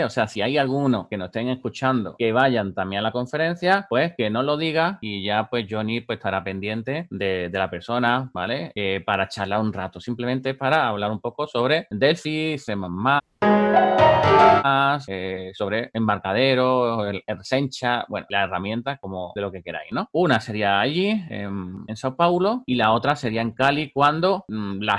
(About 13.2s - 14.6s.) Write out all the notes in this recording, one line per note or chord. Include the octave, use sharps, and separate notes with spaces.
F#3 G#3 E4 B4
E5 F#5
E2 B2 D#5 A#5
D3 F3 D4 G4
E4 F#4 F5